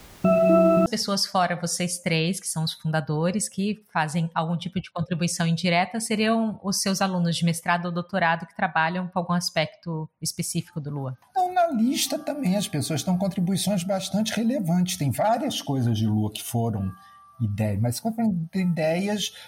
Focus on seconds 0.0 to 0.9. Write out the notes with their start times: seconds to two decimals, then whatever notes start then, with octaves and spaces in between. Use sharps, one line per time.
0.24 F#3 E5
0.49 E4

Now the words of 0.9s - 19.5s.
pessoas fora vocês três, que são os fundadores, que fazem algum tipo de contribuição indireta, seriam os seus alunos de mestrado ou doutorado que trabalham com algum aspecto específico do Lua? Não, na lista também as pessoas dão contribuições bastante relevantes. Tem várias coisas de Lua que foram ideias, mas quando ideias,